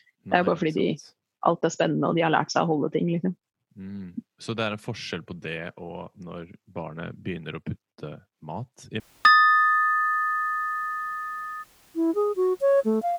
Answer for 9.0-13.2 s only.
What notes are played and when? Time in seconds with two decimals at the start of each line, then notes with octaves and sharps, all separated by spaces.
9.25 D#6 A6
11.96 E4
12.15 G#4
12.36 F#4
12.61 C#5
12.85 A3
13.03 F5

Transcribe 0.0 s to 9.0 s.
det er jo bare fordi de- Alt er spennende, og de har lært seg å holde ting. Liksom. mm. Så det er en forskjell på det og når barnet begynner å putte mat i